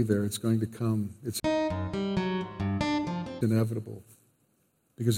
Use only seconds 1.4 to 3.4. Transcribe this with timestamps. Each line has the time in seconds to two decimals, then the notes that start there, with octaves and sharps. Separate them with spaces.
1.44 D#4
1.70 F#2
1.94 G3
2.17 F#3
2.41 G#2
2.60 G2
2.81 D4
3.07 F3
3.26 C4